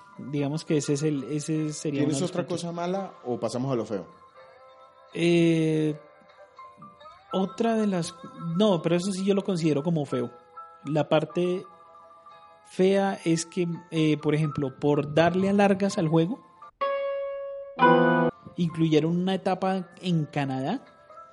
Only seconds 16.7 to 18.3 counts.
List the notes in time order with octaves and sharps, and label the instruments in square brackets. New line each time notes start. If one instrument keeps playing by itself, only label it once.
[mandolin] C#5
[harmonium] E3 F3 B3 [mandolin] C4 B4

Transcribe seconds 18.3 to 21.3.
incluyeron una etapa en Canadá